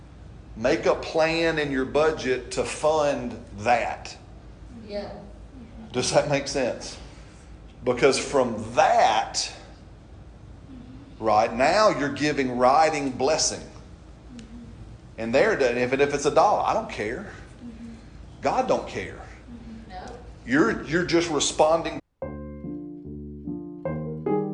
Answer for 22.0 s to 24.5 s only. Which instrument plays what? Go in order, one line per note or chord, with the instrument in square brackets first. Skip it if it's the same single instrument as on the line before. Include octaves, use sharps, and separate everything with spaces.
[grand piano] D2 C5
D3 F3
D2
D3 F3
D#2 C5
A#4
D#3 G3 G#4